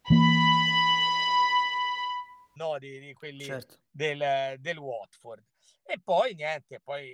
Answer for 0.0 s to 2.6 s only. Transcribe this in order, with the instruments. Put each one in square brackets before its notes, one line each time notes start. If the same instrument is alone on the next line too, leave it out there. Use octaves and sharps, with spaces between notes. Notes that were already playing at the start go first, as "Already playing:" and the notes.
[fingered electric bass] E3 A#3 [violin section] B5